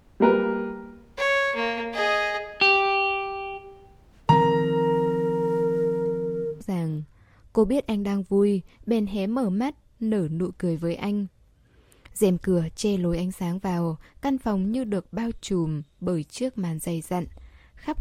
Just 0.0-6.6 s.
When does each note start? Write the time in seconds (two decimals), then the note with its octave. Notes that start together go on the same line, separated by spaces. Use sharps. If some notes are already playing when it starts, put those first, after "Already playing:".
0.20 G3 A#3 A#4 B4
1.18 C#5
1.56 A#3
1.94 G#4 D#5
2.61 G4
4.29 D#3 F3 C4 A#4 A#5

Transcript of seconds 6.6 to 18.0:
ràng. Cô biết anh đang vui Bèn hé mở mắt Nở nụ cười với anh. Rèm cửa che lối ánh sáng vào, căn phòng như được bao trùm bởi chiếc màn dày dặn. Khắp